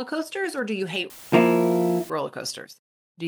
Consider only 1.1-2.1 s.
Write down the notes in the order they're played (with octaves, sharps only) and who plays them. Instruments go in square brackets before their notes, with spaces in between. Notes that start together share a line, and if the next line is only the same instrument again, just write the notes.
[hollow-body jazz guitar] F3 A#3 E4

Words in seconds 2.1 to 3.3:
roller coasters? Do